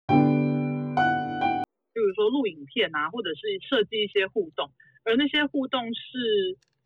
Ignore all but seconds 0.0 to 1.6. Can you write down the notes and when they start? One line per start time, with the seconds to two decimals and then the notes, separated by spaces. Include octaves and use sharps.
0.09 D3 G3 B3 D4 G5
0.97 F#5
1.41 G5